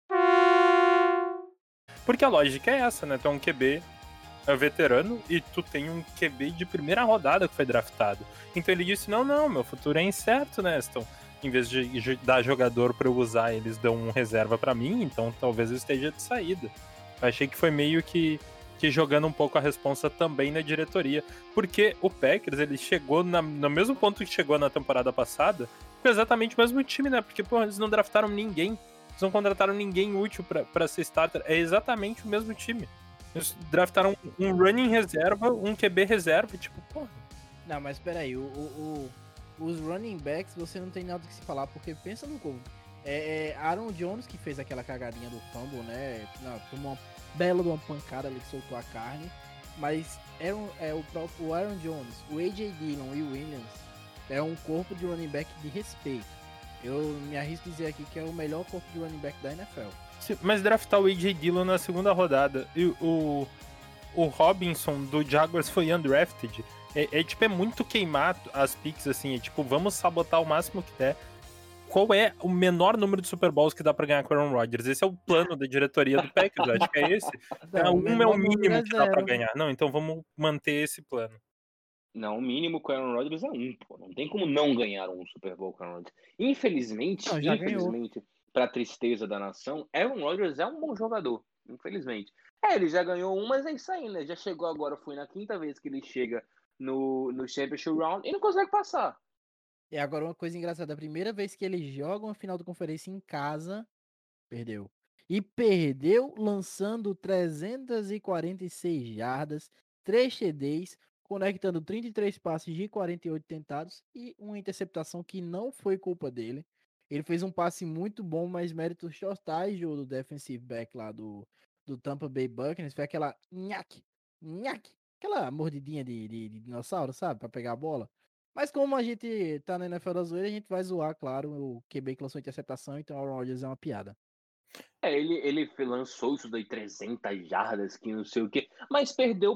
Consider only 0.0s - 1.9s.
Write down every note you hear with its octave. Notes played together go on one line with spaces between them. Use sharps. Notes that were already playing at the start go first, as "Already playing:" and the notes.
F4 F#4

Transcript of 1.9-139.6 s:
Porque a lógica é essa, né? Tu é um QB é veterano e tu tem um QB de primeira rodada que foi draftado. Então ele disse: não, não, meu futuro é incerto, né? Então, em vez de dar jogador pra eu usar, eles dão um reserva pra mim, então talvez eu esteja de saída. Eu achei que foi meio que, que jogando um pouco a responsa também na diretoria. Porque o Packers, ele chegou na- no mesmo ponto que chegou na temporada passada, com exatamente o mesmo time, né? Porque, pô, eles não draftaram ninguém. Eles não contrataram ninguém útil pra ser starter. É exatamente o mesmo time. Eles draftaram um running reserva, um QB reserva, tipo, pô, Não, mas peraí, o, o, o, os running backs você não tem nada que se falar, porque pensa no gol. É, é Aaron Jones que fez aquela cagadinha do fumble, né? Tomou uma bela de uma pancada ali que soltou a carne. Mas é, um, é o próprio Aaron Jones, o AJ Dillon e o Williams é um corpo de running back de respeito. Eu me arrisco a dizer aqui que é o melhor corpo de running back da NFL. Mas draftar o AJ Dillon na segunda rodada e o, o Robinson do Jaguars foi undrafted. É, é, tipo, é muito queimar as picks, assim, é tipo, vamos sabotar o máximo que der. Qual é o menor número de Super Bowls que dá pra ganhar com o Aaron Rodgers? Esse é o plano da diretoria do Packers, acho que é esse. Não, é, um é o mínimo que dá pra ganhar. Não, então vamos manter esse plano. Não, o mínimo com o Aaron Rodgers é um, pô. Não tem como não ganhar um Super Bowl com o Aaron Rodgers. Infelizmente, não, infelizmente, pra tristeza da nação, Aaron Rodgers é um bom jogador. Infelizmente. É, ele já ganhou um, mas é isso aí, né? Já chegou agora, foi na quinta vez que ele chega no, no Championship Round e não consegue passar. E agora uma coisa engraçada, a primeira vez que ele joga uma final de conferência em casa, perdeu. E perdeu lançando 346 jardas, 3 TDs, conectando 33 passes de 48 tentados e uma interceptação que não foi culpa dele. Ele fez um passe muito bom, mas méritos totais do defensive back lá do, do Tampa Bay Buccaneers foi aquela nhaque, nhaque, aquela mordidinha de, de, de dinossauro, sabe, para pegar a bola. Mas como a gente tá na NFL da zoeira, a gente vai zoar, claro, o QB que lançou interceptação, então o Aaron Rodgers é uma piada. É, ele, ele lançou isso daí 300 jardas, que não sei o quê, mas perdeu